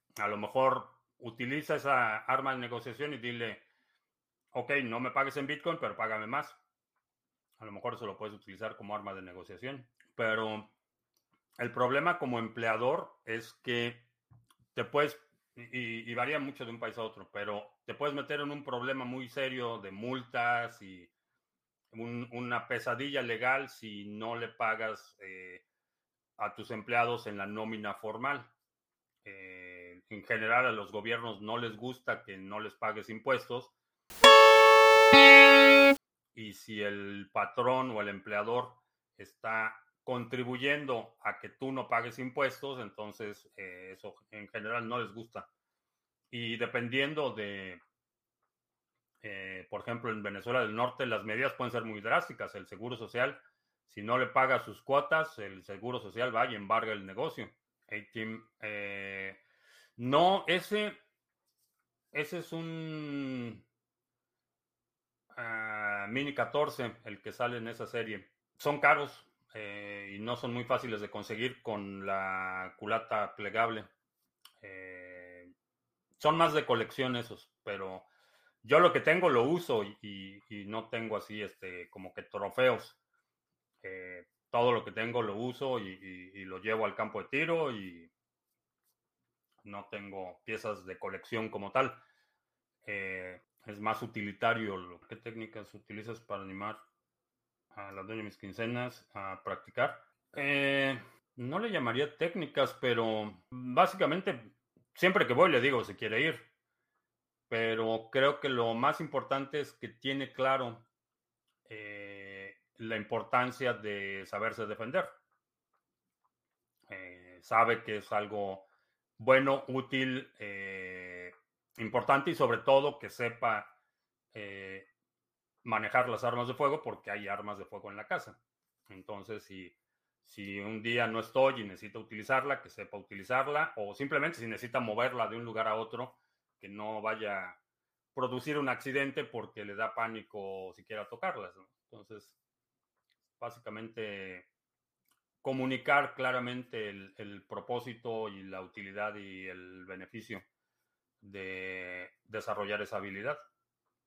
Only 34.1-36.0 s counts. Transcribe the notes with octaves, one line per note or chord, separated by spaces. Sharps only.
A4 C#5
C#4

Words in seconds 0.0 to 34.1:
A lo mejor utiliza esa arma de negociación y dile, ok, no me pagues en Bitcoin, pero págame más. A lo mejor eso lo puedes utilizar como arma de negociación. Pero el problema como empleador es que te puedes, y, varía mucho de un país a otro, pero te puedes meter en un problema muy serio de multas y una pesadilla legal si no le pagas eh, a tus empleados en la nómina formal. Eh, en general a los gobiernos no les gusta que no les pagues impuestos